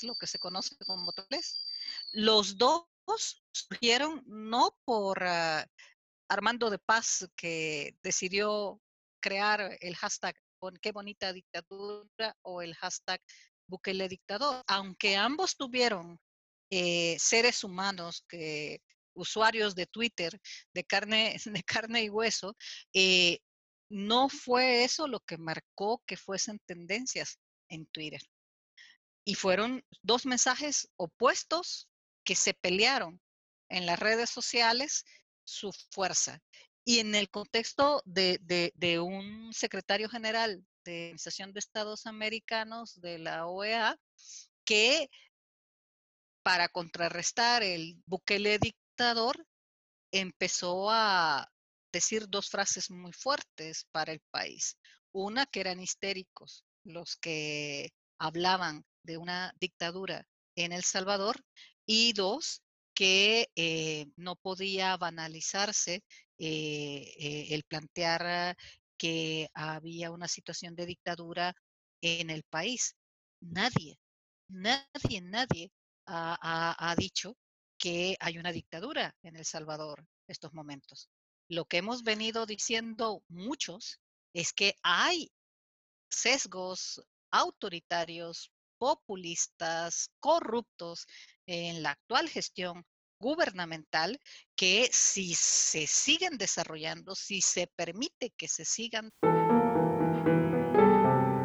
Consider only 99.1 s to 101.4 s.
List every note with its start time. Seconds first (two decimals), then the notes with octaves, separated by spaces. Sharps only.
99.23 E3 A4
99.49 A#3
99.75 E3
100.00 E3
100.26 E3
100.53 B3
100.74 G#4
100.78 G3 A4
101.04 C3